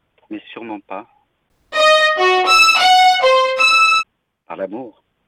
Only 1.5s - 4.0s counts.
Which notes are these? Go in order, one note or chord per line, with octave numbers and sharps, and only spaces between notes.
D#5
F#4
E6
F#5
C5
E6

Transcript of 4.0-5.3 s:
par l'amour.